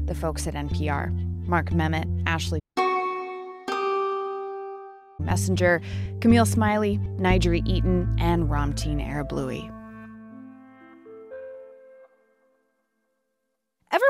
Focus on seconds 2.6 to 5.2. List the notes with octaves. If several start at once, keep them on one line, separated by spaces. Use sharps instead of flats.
F#4 C#6
G4 D#6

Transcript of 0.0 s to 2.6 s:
the folks at NPR Mark Memmott, Ashley